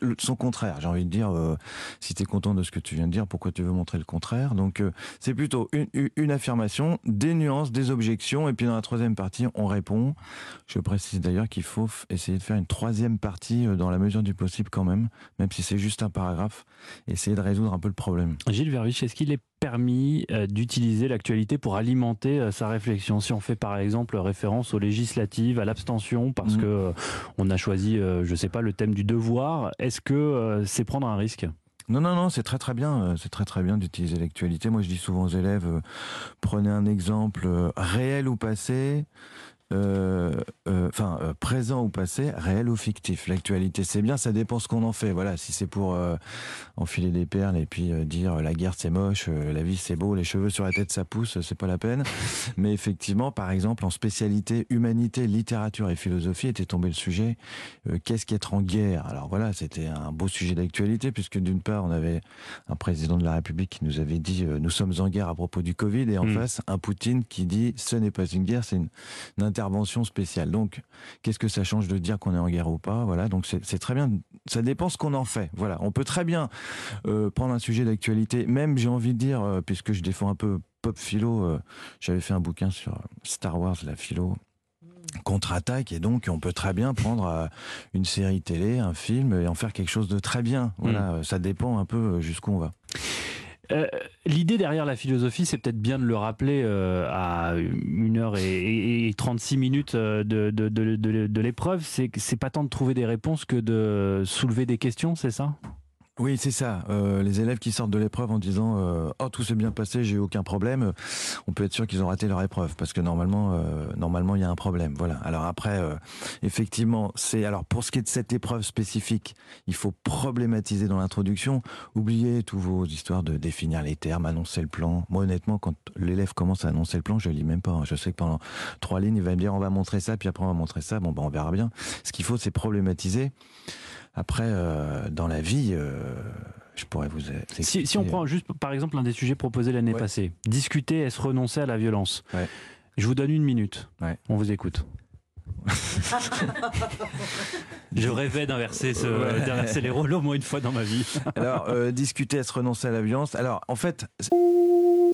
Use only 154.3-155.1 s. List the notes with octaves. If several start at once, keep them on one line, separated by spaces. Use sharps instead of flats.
F4